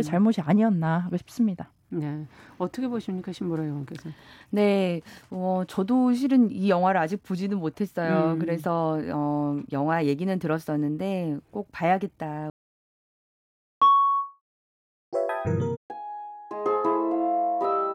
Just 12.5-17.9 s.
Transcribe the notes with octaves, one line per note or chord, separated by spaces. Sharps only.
C#6
F4 G4 B4 C#5 E5
E5 G5 A5 B5 D#6 G#6
G2 B2 D3 E3 F3 A#4
C3 A#3 A#4
G#5
G#3 G#4
G#4 A4 C5
A3 E4 A4 C5
F5
G3 D#5 C#6 E6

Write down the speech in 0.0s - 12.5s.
잘못이 아니었나 싶습니다. 네. 어떻게 보십니까, 신보라 의원께서? 네, 어, 저도 실은 이 영화를 아직 보지는 못했어요. 음. 그래서, 어, 영화 얘기는 들었었는데 꼭 봐야겠다.